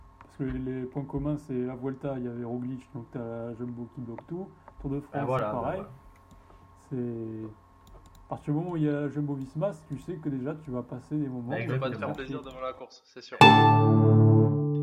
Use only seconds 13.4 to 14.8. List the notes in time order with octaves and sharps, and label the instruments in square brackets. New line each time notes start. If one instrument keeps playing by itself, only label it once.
[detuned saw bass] A2 [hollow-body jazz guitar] D3 G4 [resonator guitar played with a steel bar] A5